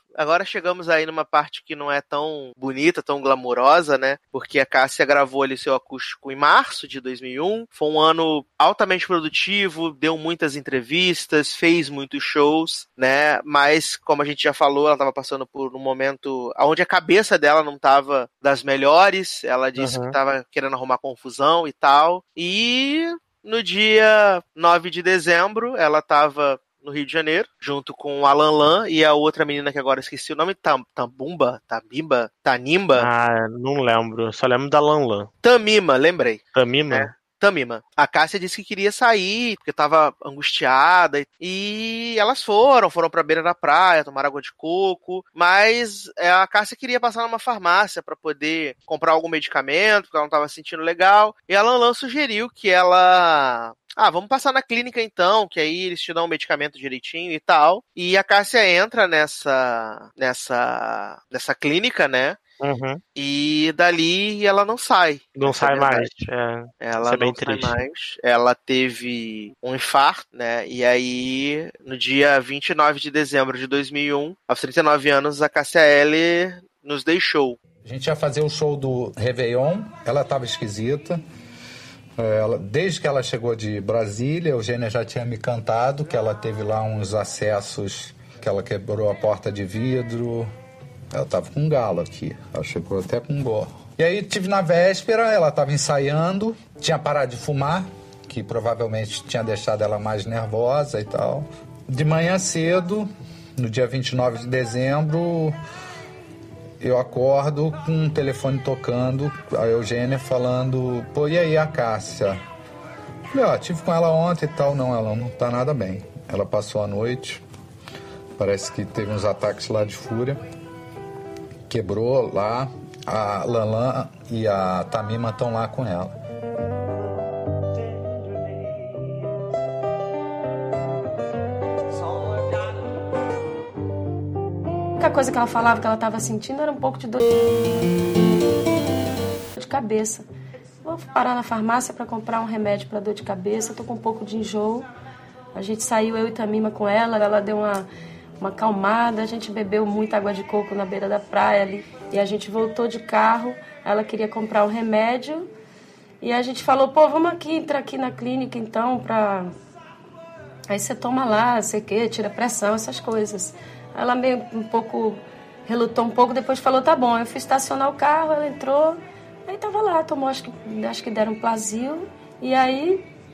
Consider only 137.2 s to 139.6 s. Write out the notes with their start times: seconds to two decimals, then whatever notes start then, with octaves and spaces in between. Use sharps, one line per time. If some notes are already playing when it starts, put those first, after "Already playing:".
Already playing: A#3
137.31 A2
137.47 A2
137.65 F3
137.82 F3
137.98 A2
138.15 F3 A3 C4
138.32 A2
138.40 A#3 D4
138.49 A2
138.66 D3 E4
138.77 D4
138.83 G2 C4 E4
139.00 D3
139.06 C4
139.16 G2 A#3 D4